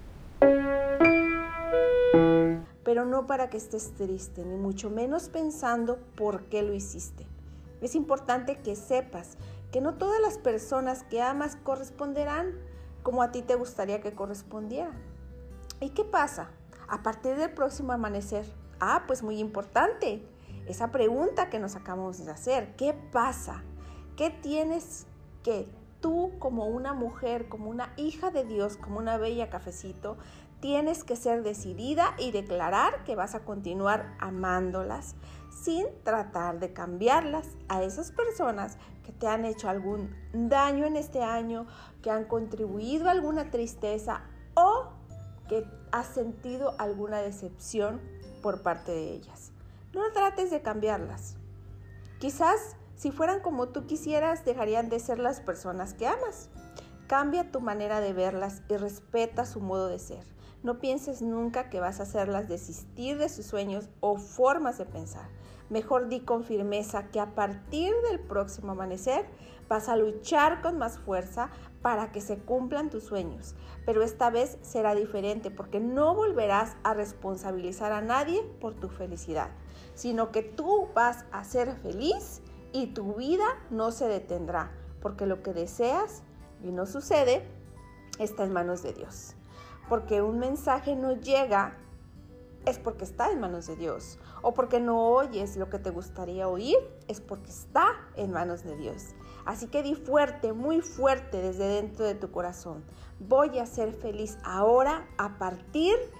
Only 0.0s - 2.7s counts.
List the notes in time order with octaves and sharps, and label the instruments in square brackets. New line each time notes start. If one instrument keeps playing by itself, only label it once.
[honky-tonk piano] C#4
E4 D7
[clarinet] B4
[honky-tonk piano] E3